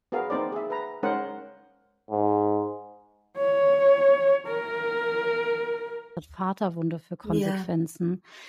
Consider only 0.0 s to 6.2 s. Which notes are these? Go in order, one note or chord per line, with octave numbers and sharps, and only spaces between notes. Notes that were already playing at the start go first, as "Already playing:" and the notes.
B3 F#4 G#4 A#4 F5
A#3 C4 D#4 C5 D5
G#4 E5
B4 A#5
G#3 C#4 D#4 A#4 C5 F#5
G#2
C#5
A#4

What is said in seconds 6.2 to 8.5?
hat Vaterwunde für Konsequenzen?